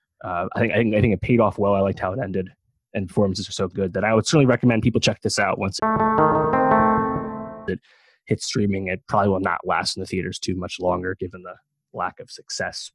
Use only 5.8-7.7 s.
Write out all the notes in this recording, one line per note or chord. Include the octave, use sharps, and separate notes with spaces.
A3
A3
D#3
D#3
C4
A3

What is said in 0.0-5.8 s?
Uh, I think I think I think it paid off well. I liked how it ended, and performances are so good that I would certainly recommend people check this out once